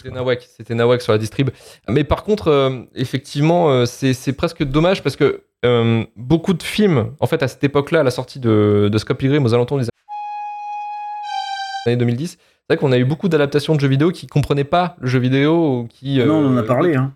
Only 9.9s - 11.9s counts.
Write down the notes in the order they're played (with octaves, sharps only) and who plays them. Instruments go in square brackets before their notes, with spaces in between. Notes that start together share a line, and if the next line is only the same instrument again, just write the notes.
[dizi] G#5
[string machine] G5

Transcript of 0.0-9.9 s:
c'était. Nawak, c'était Nawak sur la distrib. Mais par contre, euh, effectivement, euh, c'est presque dommage parce que euh, beaucoup de films, en fait, à cette époque-là, à la sortie de, de Scott Pilgrim aux alentours des